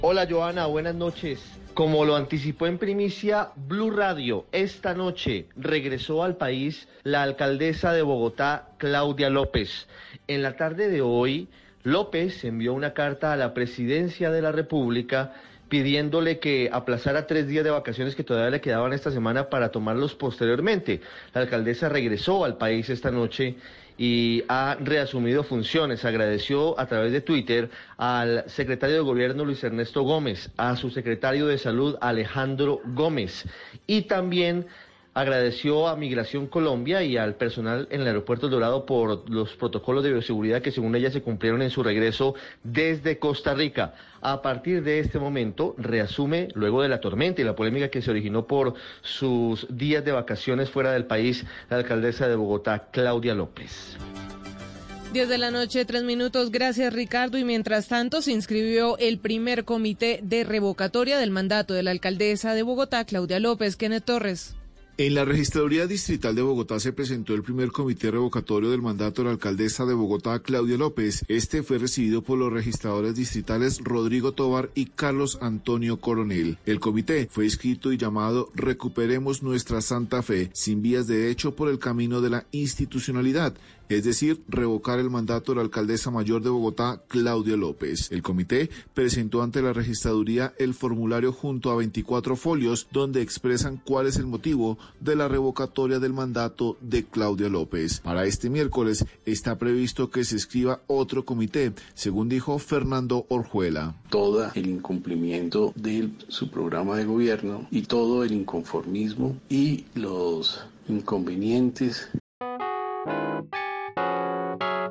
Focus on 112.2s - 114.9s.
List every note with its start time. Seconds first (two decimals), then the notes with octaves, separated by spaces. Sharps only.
112.41 B3
112.60 F#4 G#4
113.06 D#3 G#3 C#4 E4 F4 B4
113.53 G4 G#5 A6 C#7
113.97 F3 C#4 F#4 G#4 B4
114.60 F#3 G#4 C#5 E5 C#6 F6